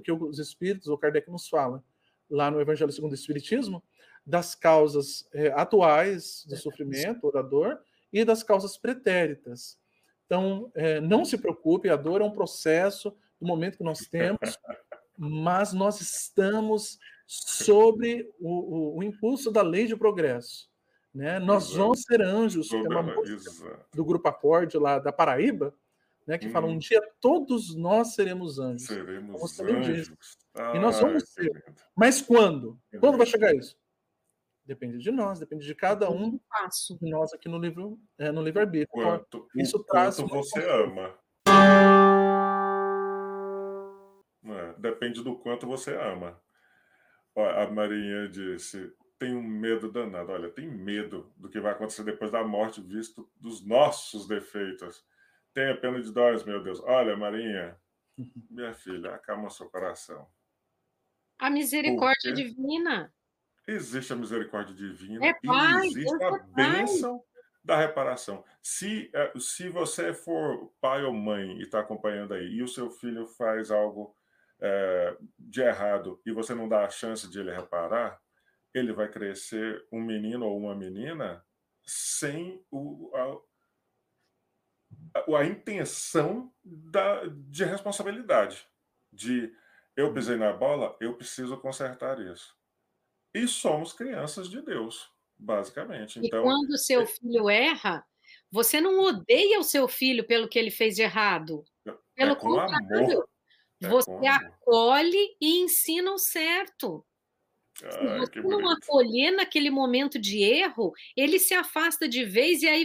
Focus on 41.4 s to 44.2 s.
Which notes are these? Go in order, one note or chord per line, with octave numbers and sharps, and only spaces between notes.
G3 G4 G#4 D5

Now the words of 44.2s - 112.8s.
É, depende do quanto você ama. a Marinha disse: tem um medo danado. Olha, tem medo do que vai acontecer depois da morte, visto dos nossos defeitos. Tenha pena de nós, meu Deus. Olha, Marinha, minha filha, acalma seu coração. A misericórdia divina. Existe a misericórdia divina é pai, e existe Deus a é bênção da reparação. Se, eh, se você for pai ou mãe e está acompanhando aí, e o seu filho faz algo é, de errado e você não dá a chance de ele reparar, ele vai crescer um menino ou uma menina sem o, a, a intenção da, de responsabilidade. De eu pisei na bola, eu preciso consertar isso. E somos crianças de Deus. Basicamente. E então, quando o seu filho erra, você não odeia o seu filho pelo que ele fez de errado. Pelo é contrário, amor. É você amor. acolhe e ensina o certo. Se Ai, você não acolher naquele momento de erro, ele se afasta de vez e aí